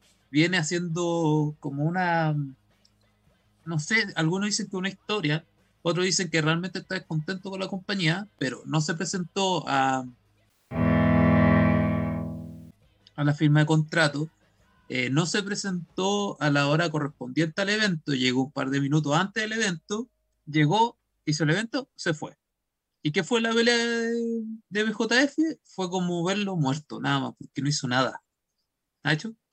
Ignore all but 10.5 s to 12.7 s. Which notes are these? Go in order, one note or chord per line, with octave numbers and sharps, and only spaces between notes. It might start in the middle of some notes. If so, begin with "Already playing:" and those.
E2 G#2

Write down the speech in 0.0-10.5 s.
viene haciendo como una, no sé, algunos dicen que una historia, otros dicen que realmente está descontento con la compañía, pero no se presentó a,